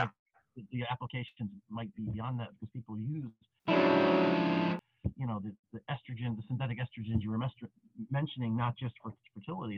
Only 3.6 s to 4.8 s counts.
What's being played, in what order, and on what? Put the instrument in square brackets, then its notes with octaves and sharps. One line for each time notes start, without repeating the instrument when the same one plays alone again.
[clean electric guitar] C#3 D4 E4 [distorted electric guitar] F3 G#3 [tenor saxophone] F#3